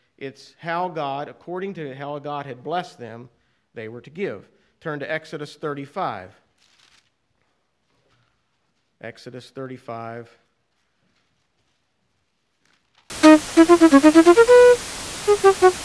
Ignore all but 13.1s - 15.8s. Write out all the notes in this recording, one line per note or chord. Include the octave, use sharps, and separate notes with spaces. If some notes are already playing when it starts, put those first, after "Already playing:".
D#4
E4
F4
E4
C#4
D#4
E4
F4
A#4
B4
G#4
G4
F#4